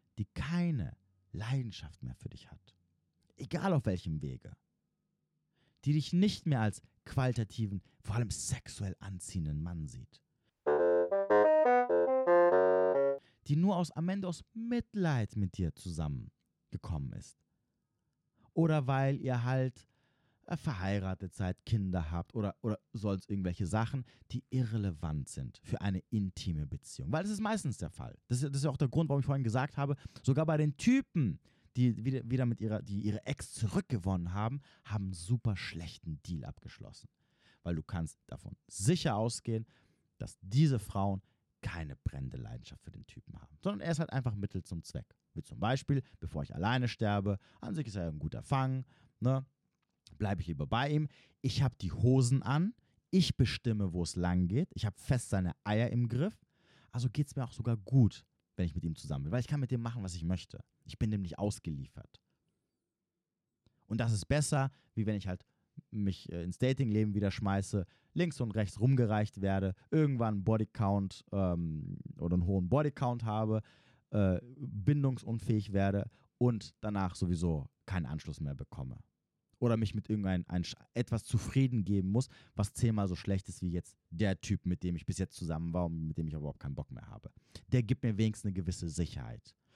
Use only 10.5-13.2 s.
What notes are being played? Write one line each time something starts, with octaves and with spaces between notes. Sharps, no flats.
D2
F2
G3
G#2
D#4
B3
F2
C4
F3
F#2
C#3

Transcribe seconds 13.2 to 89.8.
Die nur aus, am Ende aus Mitleid mit dir zusammengekommen ist. Oder weil ihr halt verheiratet seid, Kinder habt oder, oder sonst irgendwelche Sachen, die irrelevant sind für eine intime Beziehung. Weil das ist meistens der Fall. Das ist, das ist auch der Grund, warum ich vorhin gesagt habe, sogar bei den Typen, die wieder, wieder mit ihrer, die ihre Ex zurückgewonnen haben, haben super schlechten Deal abgeschlossen. Weil du kannst davon sicher ausgehen, dass diese Frauen keine brennende Leidenschaft für den Typen haben, sondern er ist halt einfach Mittel zum Zweck. Wie zum Beispiel, bevor ich alleine sterbe, an sich ist er ein guter Fang, ne? Bleibe ich lieber bei ihm. Ich habe die Hosen an, ich bestimme, wo es lang geht, ich habe fest seine Eier im Griff, also geht es mir auch sogar gut, wenn ich mit ihm zusammen bin, weil ich kann mit dem machen, was ich möchte. Ich bin dem nicht ausgeliefert. Und das ist besser, wie wenn ich halt mich äh, ins Datingleben wieder schmeiße, links und rechts rumgereicht werde, irgendwann einen Bodycount ähm, oder einen hohen Bodycount habe, äh, bindungsunfähig werde und danach sowieso keinen Anschluss mehr bekomme. Oder mich mit irgendein ein, etwas zufrieden geben muss, was zehnmal so schlecht ist wie jetzt der Typ, mit dem ich bis jetzt zusammen war und mit dem ich überhaupt keinen Bock mehr habe. Der gibt mir wenigstens eine gewisse Sicherheit.